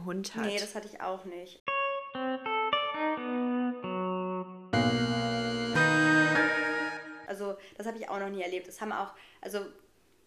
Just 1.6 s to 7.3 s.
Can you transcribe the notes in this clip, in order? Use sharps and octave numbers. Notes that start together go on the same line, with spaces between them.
C#5
C4
A4
D5
D#4
B3
F#3
B1 A#3 F#6 C7
D#3 D#4 B4 D#6 G6
A#4 G#5 F6 G#6 A6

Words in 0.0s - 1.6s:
Hund hat. Nee, das hatte ich auch nicht.